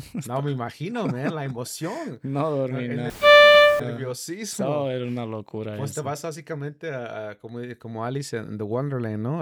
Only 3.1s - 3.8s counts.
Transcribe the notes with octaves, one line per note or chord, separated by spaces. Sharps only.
D5